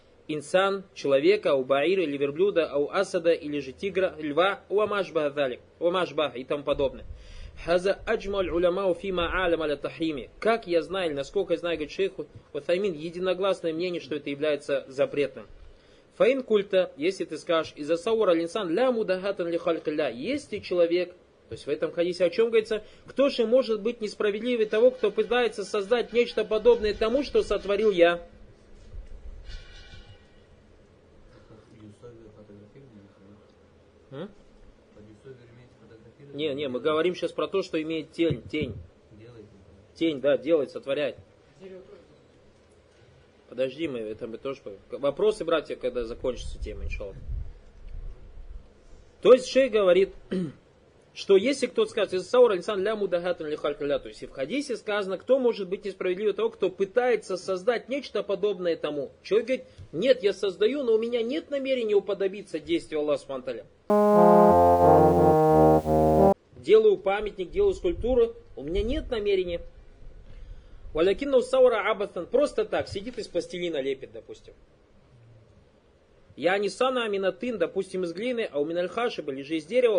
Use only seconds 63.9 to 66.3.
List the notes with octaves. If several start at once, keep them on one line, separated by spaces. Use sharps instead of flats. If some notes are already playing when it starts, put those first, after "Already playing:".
Already playing: G#3
F3
F2
D#3
D#3
D#2
D#2
G3